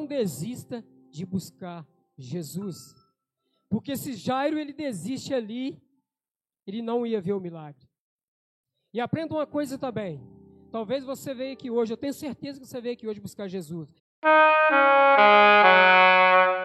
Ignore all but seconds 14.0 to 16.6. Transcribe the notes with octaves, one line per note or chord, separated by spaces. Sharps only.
D#4
C#4
G#3
F#3